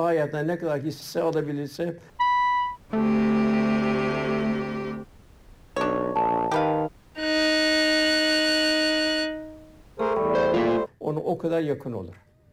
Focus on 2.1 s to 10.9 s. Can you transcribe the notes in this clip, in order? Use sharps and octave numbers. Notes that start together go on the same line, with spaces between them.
B5
D2 C3 A3 G4
B1 D4 C#5
A#1 A5
D#3 G4 B4 F5
D#4 F#6
A3 G#4 A#4 C5
E2 G3
C5
A#3 F4
C5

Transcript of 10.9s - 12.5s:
onu o kadar yakın olur.